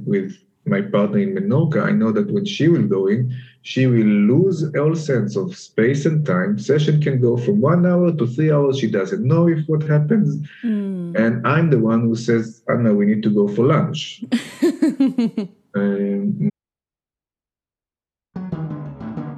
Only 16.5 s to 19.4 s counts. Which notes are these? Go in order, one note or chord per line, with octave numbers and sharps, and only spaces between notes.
F#3
D#3 E3 G3
D3 G#3 B3
C#2
D2 A2 E3
D3 A#3 B3 C#4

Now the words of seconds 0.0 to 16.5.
with my partner in Menorca, I know that when she will go in, she will lose all sense of space and time. Session can go from one hour to three hours. She doesn't know if what happens. Mm. And I'm the one who says, Anna, we need to go for lunch. um,